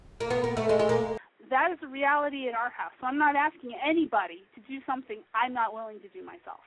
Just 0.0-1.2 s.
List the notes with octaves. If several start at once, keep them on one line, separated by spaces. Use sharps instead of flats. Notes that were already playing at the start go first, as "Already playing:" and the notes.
A#3
B3
A#3
A3
G#3
G#3
A#3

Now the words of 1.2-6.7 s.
That is the reality in our house. So I'm not asking anybody to do something I'm not willing to do myself.